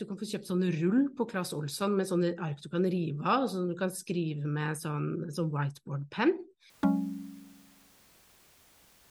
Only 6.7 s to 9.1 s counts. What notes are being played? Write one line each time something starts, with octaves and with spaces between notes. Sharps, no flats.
F#3 G#3 C#4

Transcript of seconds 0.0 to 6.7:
Du kan få kjøpt sånn rull på Claes Olsson med sånne ark du kan rive av, og som du kan skrive med sånn, sånn whiteboard-penn.